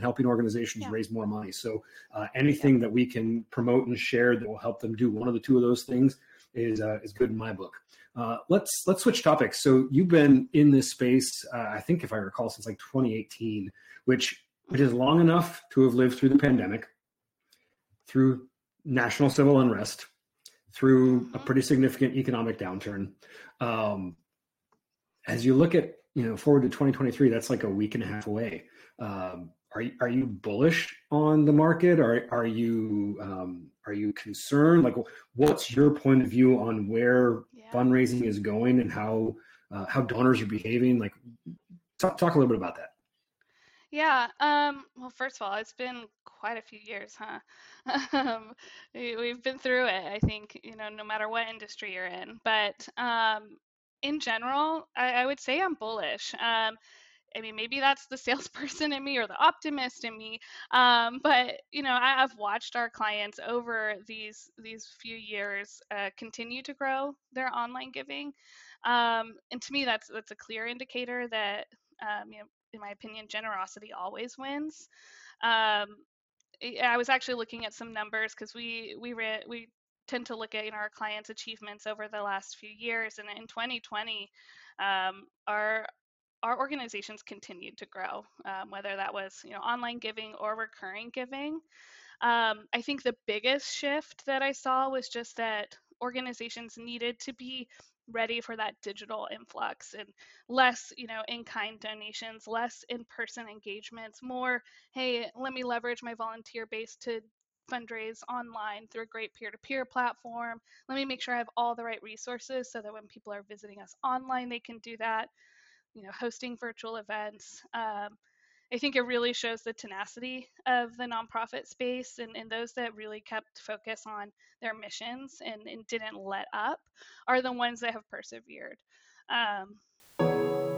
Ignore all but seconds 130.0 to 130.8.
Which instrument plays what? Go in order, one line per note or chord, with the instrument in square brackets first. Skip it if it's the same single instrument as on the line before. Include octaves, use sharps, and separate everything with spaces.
[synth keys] C#3 E3 B3 E4 G#4 [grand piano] C#5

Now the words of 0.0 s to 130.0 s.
helping organizations yeah. raise more money so uh, anything yeah. that we can promote and share that will help them do one of the two of those things is uh, is good in my book. Uh, let's let's switch topics. So you've been in this space, uh, I think, if I recall, since like 2018, which it is long enough to have lived through the pandemic, through national civil unrest, through a pretty significant economic downturn. Um, as you look at you know forward to 2023, that's like a week and a half away. Um, are you, are you bullish on the market? Or are you um, are you concerned? Like, what's your point of view on where yeah. fundraising is going and how uh, how donors are behaving? Like, talk talk a little bit about that. Yeah. Um, well, first of all, it's been quite a few years, huh? um, we, have been through it. I think you know, no matter what industry you're in, but um, in general, I, I, would say I'm bullish. Um, I mean, maybe that's the salesperson in me or the optimist in me. Um, but you know, I, have watched our clients over these these few years uh, continue to grow their online giving, um, and to me, that's that's a clear indicator that um, you know, in my opinion, generosity always wins. Um, I was actually looking at some numbers because we we ran we tend to look at you know, our clients' achievements over the last few years, and in 2020, um, our our organizations continued to grow, um, whether that was you know online giving or recurring giving. Um, I think the biggest shift that I saw was just that organizations needed to be ready for that digital influx and less you know in-kind donations less in-person engagements more hey let me leverage my volunteer base to fundraise online through a great peer-to-peer platform let me make sure i have all the right resources so that when people are visiting us online they can do that you know, hosting virtual events. Um, I think it really shows the tenacity of the nonprofit space and, and those that really kept focus on their missions and, and didn't let up are the ones that have persevered. Um,